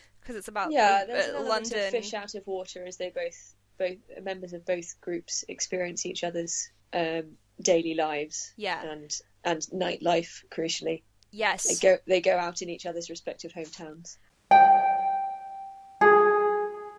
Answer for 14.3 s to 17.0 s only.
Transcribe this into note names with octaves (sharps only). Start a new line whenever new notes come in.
G5
G#4